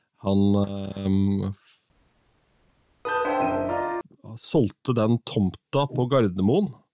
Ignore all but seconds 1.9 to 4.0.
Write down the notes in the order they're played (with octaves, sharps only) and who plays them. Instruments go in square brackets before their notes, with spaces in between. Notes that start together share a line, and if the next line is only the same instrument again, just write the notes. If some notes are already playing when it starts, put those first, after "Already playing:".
[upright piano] B4 A5 G6 [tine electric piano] D#6
[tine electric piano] D4 E5 [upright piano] C5 G5
[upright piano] F#1 D#7
[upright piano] F4 D5 D#5 [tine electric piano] A#5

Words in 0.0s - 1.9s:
han um,